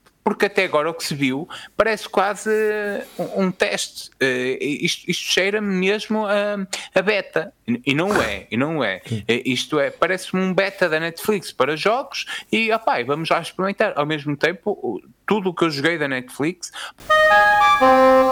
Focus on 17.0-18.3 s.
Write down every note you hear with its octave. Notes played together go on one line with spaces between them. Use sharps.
D#5
G#5
D6
C4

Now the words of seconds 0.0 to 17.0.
porque até agora o que se viu parece quase um, um teste. Uh, isto, isto cheira-me mesmo a, a, beta. E não é, e não é. Uh, isto é, parece-me um beta da Netflix para jogos e, opá, vamos lá experimentar. Ao mesmo tempo, tudo o que eu joguei da Netflix,